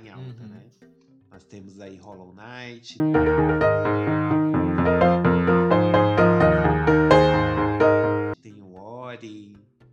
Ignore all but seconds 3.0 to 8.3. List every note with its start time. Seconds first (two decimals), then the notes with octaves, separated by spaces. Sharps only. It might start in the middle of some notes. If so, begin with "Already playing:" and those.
Already playing: D#3
3.14 D#2 A#4
3.26 A#4
3.38 D#3 G#4
3.49 A#4
3.61 G#2 A#4 D#5
3.85 G#2
4.07 D#3
4.31 D#3
4.54 F2
4.78 F2
4.85 A#4 D#5
5.01 F3 C5 F5
5.24 F2 A#4
5.47 F3 A#4
5.70 G#2 G#4 C5
5.94 G#2 G#4 C5
6.17 F3 A#4 D#5
6.40 D#2 A#4 D#5
6.64 D#2 G#4
6.87 D#3 A#4
7.11 D#2 G#4 C5
7.34 G#2
7.57 G#2
7.80 G#2 A#4 D#5
8.03 G#2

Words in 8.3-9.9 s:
tem o Ori,